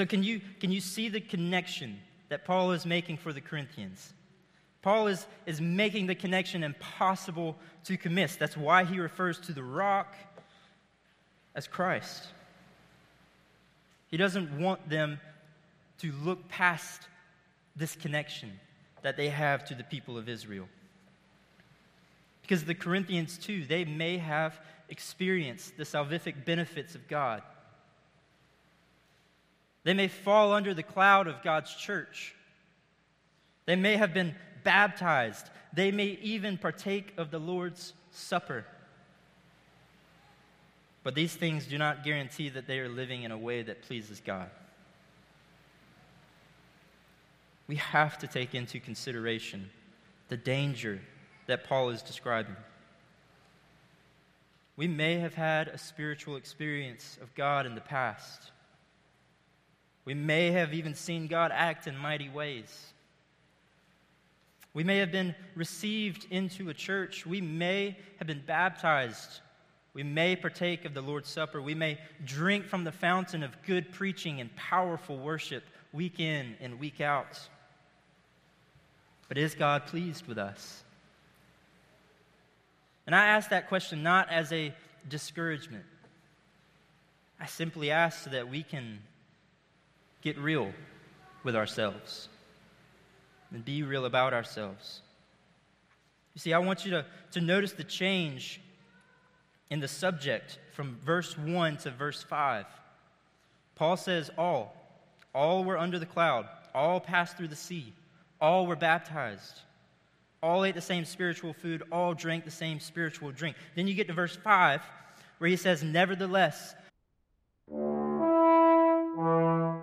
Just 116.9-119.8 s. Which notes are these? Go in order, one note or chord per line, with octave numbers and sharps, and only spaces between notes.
D2
E4
E3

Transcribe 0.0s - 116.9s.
so, can you, can you see the connection that Paul is making for the Corinthians. Paul is, is making the connection impossible to miss. That's why he refers to the rock as Christ. He doesn't want them to look past this connection that they have to the people of Israel. Because the Corinthians, too, they may have experienced the salvific benefits of God. They may fall under the cloud of God's church. They may have been baptized. They may even partake of the Lord's Supper. But these things do not guarantee that they are living in a way that pleases God. We have to take into consideration the danger that Paul is describing. We may have had a spiritual experience of God in the past. We may have even seen God act in mighty ways. We may have been received into a church. We may have been baptized. We may partake of the Lord's Supper. We may drink from the fountain of good preaching and powerful worship week in and week out. But is God pleased with us? And I ask that question not as a discouragement, I simply ask so that we can get real with ourselves and be real about ourselves. You see, I want you to, to notice the change in the subject from verse 1 to verse 5. Paul says, All, all were under the cloud, all passed through the sea, all were baptized, all ate the same spiritual food, all drank the same spiritual drink. Then you get to verse 5, where he says, Nevertheless,